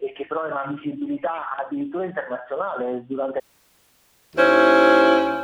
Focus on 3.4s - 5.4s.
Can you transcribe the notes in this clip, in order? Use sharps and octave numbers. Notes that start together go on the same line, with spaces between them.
D#2 C#4 E4 C5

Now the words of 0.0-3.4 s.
e che però ha una visibilità addirittura internazionale durante